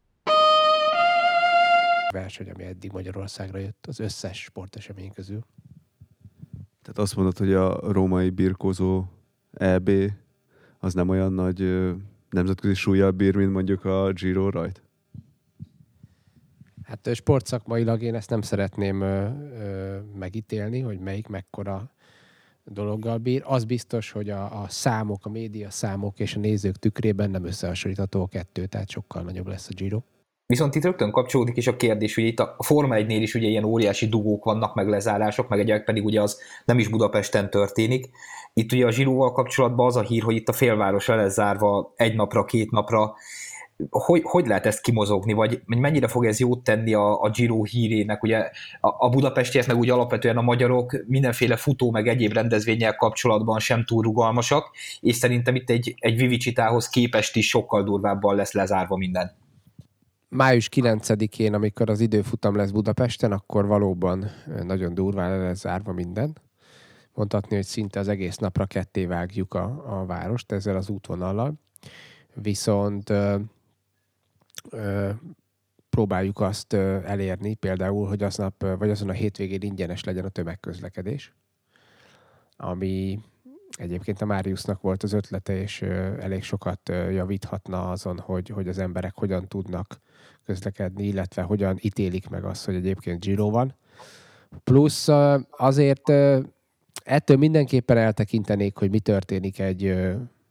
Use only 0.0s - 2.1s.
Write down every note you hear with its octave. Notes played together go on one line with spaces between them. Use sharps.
D#5
F5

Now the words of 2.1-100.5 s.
verseny, ami eddig Magyarországra jött az összes sportesemény közül. Tehát azt mondod, hogy a római birkózó EB az nem olyan nagy nemzetközi súlyjal bír, mint mondjuk a Giro rajt? Hát sportszakmailag én ezt nem szeretném ö, ö, megítélni, hogy melyik mekkora dologgal bír. Az biztos, hogy a, a számok, a média számok és a nézők tükrében nem összehasonlítható a kettő, tehát sokkal nagyobb lesz a Giro. Viszont itt rögtön kapcsolódik is a kérdés, hogy itt a Forma 1-nél is ugye ilyen óriási dugók vannak, meg lezárások, meg egyek pedig ugye az nem is Budapesten történik. Itt ugye a Zsiróval kapcsolatban az a hír, hogy itt a félváros le lesz zárva egy napra, két napra. Hogy, hogy lehet ezt kimozogni, vagy mennyire fog ez jót tenni a, a Giro hírének? Ugye a, a budapestiek, meg úgy alapvetően a magyarok mindenféle futó, meg egyéb rendezvényel kapcsolatban sem túl rugalmasak, és szerintem itt egy, egy Vivicitához képest is sokkal durvábban lesz lezárva minden május 9-én, amikor az időfutam lesz Budapesten, akkor valóban nagyon durván lesz zárva minden. Mondhatni, hogy szinte az egész napra ketté vágjuk a, a várost ezzel az útvonallal. Viszont próbáljuk azt elérni, például, hogy aznap, vagy azon a hétvégén ingyenes legyen a tömegközlekedés, ami egyébként a Máriusznak volt az ötlete, és elég sokat javíthatna azon, hogy, hogy az emberek hogyan tudnak közlekedni, illetve hogyan ítélik meg azt, hogy egyébként Giro van. Plusz azért ettől mindenképpen eltekintenék, hogy mi történik egy